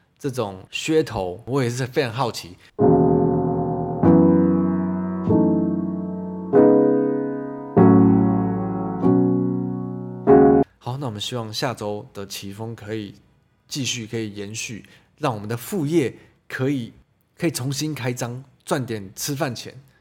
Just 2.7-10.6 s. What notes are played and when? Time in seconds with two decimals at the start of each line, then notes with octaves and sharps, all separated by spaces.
2.79 E1 D#2 C#3 G#3
4.03 F#2 E3 B3
5.27 F#2 E3 A3 D#4
6.53 C#3 G#3 B3 D#4
7.77 A1 A2 F#3 C#4 F#4
9.02 B2 F#3 C#4 F#4
10.27 D#2 C#3 G#3 C#4 F#4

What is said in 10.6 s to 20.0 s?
好，那我们希望下周的奇峰可以继续，可以延续，让我们的副业可以可以重新开张，赚点吃饭钱，